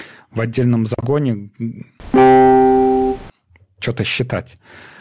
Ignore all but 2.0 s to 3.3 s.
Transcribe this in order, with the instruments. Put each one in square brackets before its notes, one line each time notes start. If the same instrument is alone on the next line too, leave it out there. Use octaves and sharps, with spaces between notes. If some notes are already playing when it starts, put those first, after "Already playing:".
[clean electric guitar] C4 G4 G5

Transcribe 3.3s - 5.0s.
что-то считать.